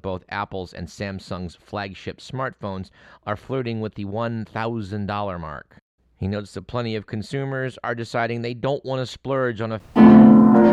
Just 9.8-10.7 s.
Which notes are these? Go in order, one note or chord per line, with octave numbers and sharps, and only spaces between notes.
F1 F2 D3 F3 A3 B3
F3 A#3 D4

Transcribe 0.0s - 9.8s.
both Apple's and Samsung's flagship smartphones are flirting with the $1,000 mark. He notes that plenty of consumers are deciding they don't want to splurge on a